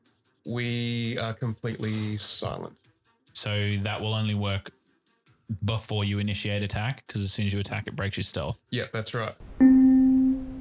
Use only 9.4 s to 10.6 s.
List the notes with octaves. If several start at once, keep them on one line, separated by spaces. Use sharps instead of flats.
C4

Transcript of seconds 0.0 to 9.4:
we are completely silent. So that will only work before you initiate attack, because as soon as you attack, it breaks your stealth. Yeah, that's right.